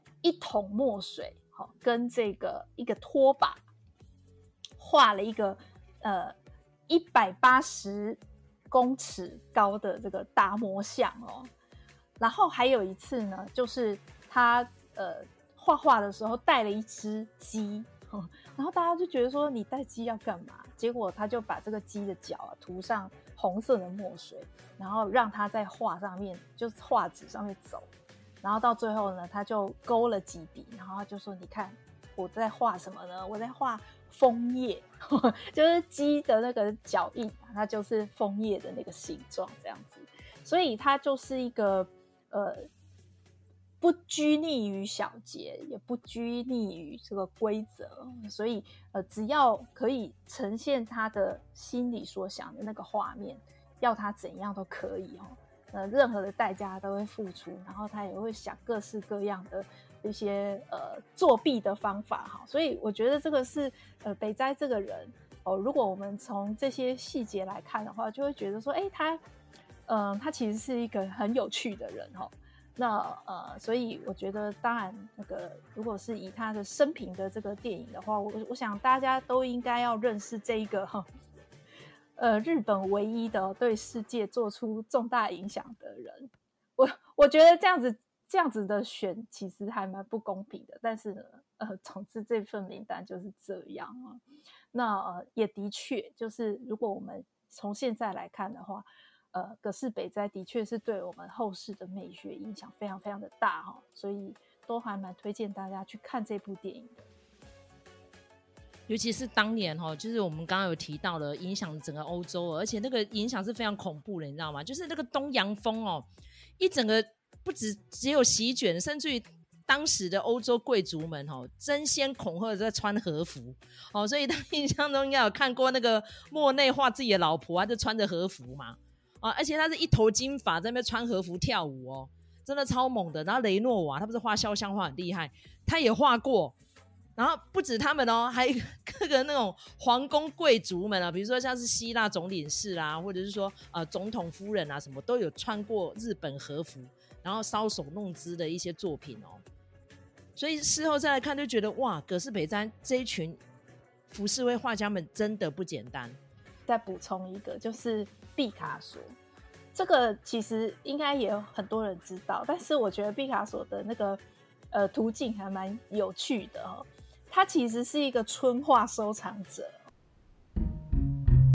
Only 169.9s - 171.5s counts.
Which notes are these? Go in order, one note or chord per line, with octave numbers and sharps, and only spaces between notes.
D#3
C#3
C3